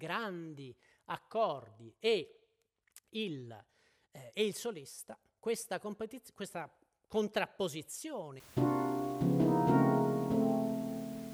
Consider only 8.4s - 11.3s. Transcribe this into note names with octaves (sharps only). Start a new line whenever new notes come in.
C3 A#3 D4 F4 F#4
C#3 F3 B3
A#3 B3 D#4 E4
C#3 G#3 A3 C4 F#4 A#4
A3 C4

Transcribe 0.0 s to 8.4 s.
grandi accordi, e il, eh, e il solista, questa, questa contrapposizione